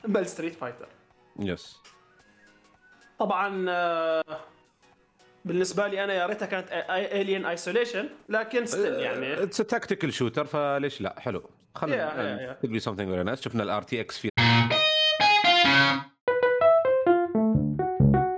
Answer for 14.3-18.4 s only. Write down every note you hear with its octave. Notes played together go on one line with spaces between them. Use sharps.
A#2
D#5
G#4
F4
C#3
B4
B4
E5
C5
F4
A3
D2
F#4
C#2
F#4